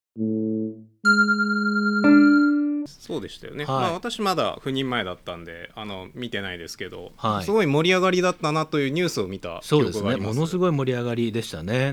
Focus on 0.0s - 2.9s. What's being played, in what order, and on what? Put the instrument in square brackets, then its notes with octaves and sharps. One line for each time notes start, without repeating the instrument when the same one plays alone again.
[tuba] A2
[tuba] G#3 [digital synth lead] F6
[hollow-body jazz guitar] D4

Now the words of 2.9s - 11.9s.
そうでしたよね、はいまあ、私まだ赴任前だったんであの見てないですけど、はいすごい盛り上がりだったなというニュースを見た記そうですね、憶がありますものすごい盛り上がりでしたね。